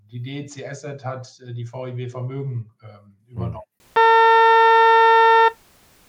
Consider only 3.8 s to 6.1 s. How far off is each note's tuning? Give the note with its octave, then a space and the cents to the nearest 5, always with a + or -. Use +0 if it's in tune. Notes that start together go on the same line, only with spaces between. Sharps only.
A#4 -45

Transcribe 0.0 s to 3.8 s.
Die DEC Asset hat äh, die VIW Vermögen ähm, übernommen, mhm.